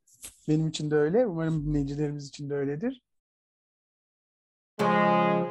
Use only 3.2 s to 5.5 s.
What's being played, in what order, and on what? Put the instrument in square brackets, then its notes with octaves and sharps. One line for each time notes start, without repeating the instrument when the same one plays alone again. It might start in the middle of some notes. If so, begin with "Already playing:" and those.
[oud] C#3 F3 [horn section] G#3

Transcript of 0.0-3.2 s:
Benim için de öyle. Umarım dinleyicilerimiz için de öyledir.